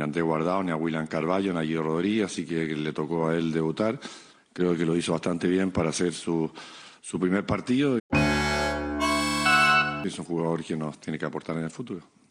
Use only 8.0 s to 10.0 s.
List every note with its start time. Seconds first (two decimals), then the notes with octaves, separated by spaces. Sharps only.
8.12 D2 D3 F#3 C#4 D#7
9.00 E4 C5 C#6
9.46 F#5 E6